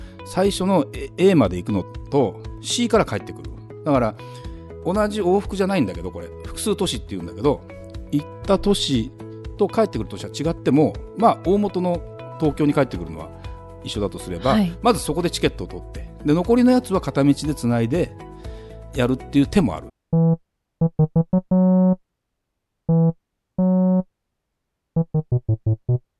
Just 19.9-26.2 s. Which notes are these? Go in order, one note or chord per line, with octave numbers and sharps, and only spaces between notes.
E3
E3
D#3
E3
F#3
F#3
E3
F#3
E3
D#3
B2
A2
A2
B2